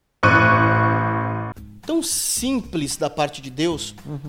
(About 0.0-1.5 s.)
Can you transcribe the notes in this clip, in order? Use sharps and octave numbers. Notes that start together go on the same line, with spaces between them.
A1 C5 C#6 F#6 C#7 D#7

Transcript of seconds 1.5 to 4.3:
tão simples da parte de Deus,